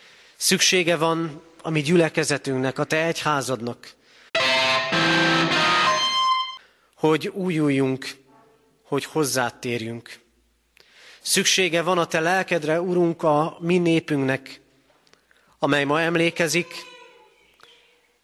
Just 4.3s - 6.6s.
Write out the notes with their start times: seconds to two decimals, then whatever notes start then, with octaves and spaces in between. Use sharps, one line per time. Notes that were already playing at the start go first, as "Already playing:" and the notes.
4.36 C5 E5
4.93 E3 C4
5.51 D#4 F4
5.87 C6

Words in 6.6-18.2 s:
hogy újuljunk, hogy hozzád térjünk. Szüksége van a Te lelkedre, Urunk, a mi népünknek, amely ma emlékezik,